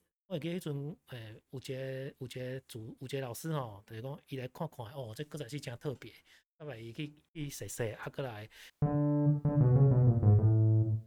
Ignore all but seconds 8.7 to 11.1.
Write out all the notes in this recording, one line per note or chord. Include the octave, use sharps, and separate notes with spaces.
D3
D3
B2
C#3
B2
A#2
G#2
A2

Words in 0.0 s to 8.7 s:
我记得一阵，呃，有节有节主有节老师哦，就是讲伊来看看，哦，这歌仔戏真特别，他把伊去去洗洗，啊，过来。